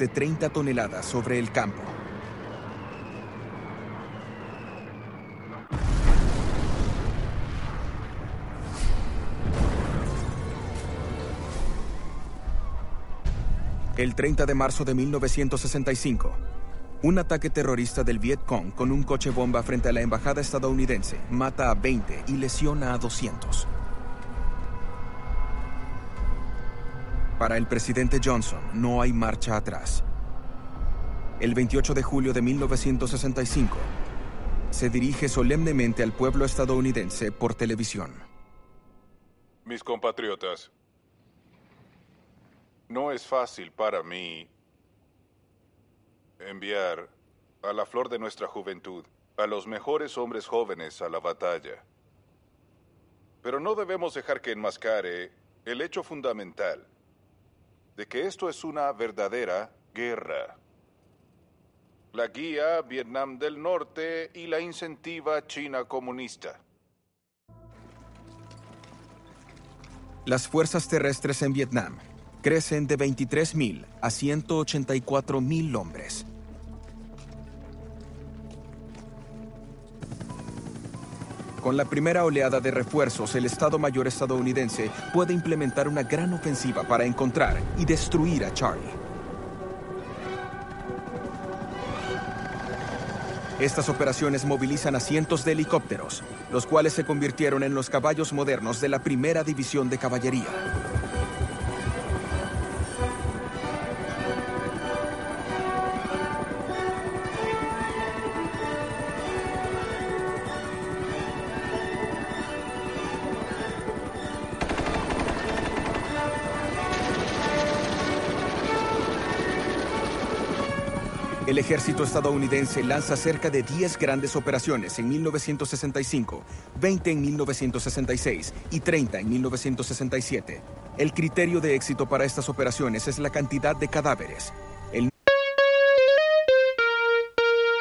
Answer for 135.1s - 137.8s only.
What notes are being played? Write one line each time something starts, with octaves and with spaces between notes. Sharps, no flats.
C#5
C#5
C5
C#5
D#5
C5
A#4
A#4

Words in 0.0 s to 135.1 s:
de 30 toneladas sobre el campo. El 30 de marzo de 1965, un ataque terrorista del Viet Cong con un coche bomba frente a la embajada estadounidense mata a 20 y lesiona a 200. Para el presidente Johnson no hay marcha atrás. El 28 de julio de 1965, se dirige solemnemente al pueblo estadounidense por televisión. Mis compatriotas, No es fácil para mí enviar a la flor de nuestra juventud, a los mejores hombres jóvenes a la batalla. Pero no debemos dejar que enmascare el hecho fundamental de que esto es una verdadera guerra. La guía Vietnam del Norte y la incentiva China comunista. Las fuerzas terrestres en Vietnam crecen de 23.000 a 184.000 hombres. Con la primera oleada de refuerzos, el Estado Mayor estadounidense puede implementar una gran ofensiva para encontrar y destruir a Charlie. Estas operaciones movilizan a cientos de helicópteros, los cuales se convirtieron en los caballos modernos de la primera división de caballería. El ejército estadounidense lanza cerca de 10 grandes operaciones en 1965, 20 en 1966 y 30 en 1967. El criterio de éxito para estas operaciones es la cantidad de cadáveres, el